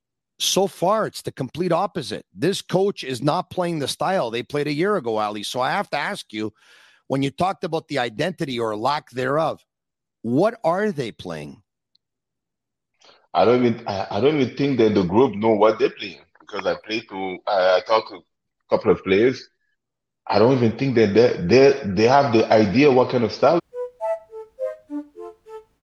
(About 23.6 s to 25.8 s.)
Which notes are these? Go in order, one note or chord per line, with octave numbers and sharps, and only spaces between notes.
B4
E5 A5
A4
C5 D#5
D4
F4 A4
A4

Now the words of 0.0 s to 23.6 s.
So far, it's the complete opposite. This coach is not playing the style they played a year ago, Ali. So I have to ask you when you talked about the identity or lack thereof, what are they playing? I don't even I, don't even think that the group know what they're playing because I played to I, I talked to a couple of players. I don't even think that they they they have the idea what kind of style